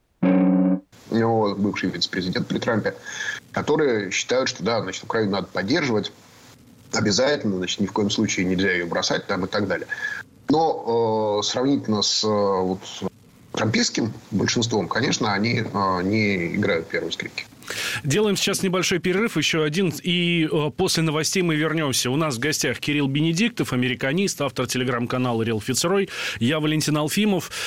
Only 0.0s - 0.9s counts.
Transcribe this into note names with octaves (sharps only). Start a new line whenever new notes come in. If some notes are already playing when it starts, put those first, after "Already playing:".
F#3 C#4 D4 C5 C#5